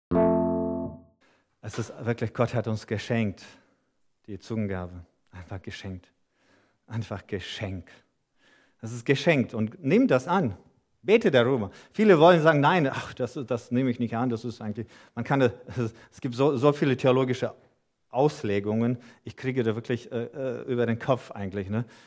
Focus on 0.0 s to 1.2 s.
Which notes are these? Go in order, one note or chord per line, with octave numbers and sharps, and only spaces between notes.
F2 A3